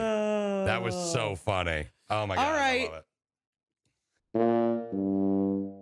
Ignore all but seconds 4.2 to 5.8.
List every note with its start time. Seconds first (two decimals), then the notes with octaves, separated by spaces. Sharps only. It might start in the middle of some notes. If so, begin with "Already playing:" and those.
4.35 A#2
4.93 G2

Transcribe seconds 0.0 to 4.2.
That was so oh. funny. Oh my god! All right, I right. love